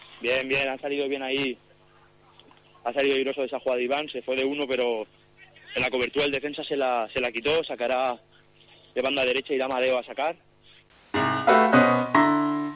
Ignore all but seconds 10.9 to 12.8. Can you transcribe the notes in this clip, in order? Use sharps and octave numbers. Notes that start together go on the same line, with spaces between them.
C2 G#2
A3 F#4 G4 B4 E5 F5
B2 B3 C#4 C5 D#5 F#6
D3 E4 A#5 C6 A#6